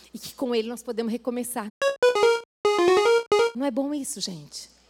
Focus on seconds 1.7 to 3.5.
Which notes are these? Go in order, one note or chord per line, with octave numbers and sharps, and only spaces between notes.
C#5
B4
G#4
A#4
G#4
F4
F#4
G#4
A#4
G#4
A#4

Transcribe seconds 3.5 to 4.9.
Não é bom isso, gente?